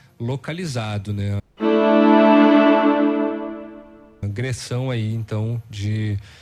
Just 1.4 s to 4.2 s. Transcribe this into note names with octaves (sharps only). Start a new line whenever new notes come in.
A3 D4 E4